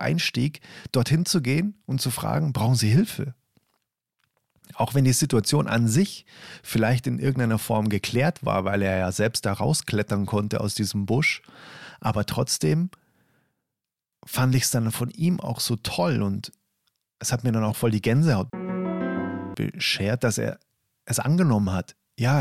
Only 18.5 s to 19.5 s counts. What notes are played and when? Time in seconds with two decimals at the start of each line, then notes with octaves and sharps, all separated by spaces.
18.53 F#3
18.69 F#3
18.85 E4
19.01 C4
19.16 G2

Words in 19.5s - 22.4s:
beschert, dass er es angenommen hat. Ja,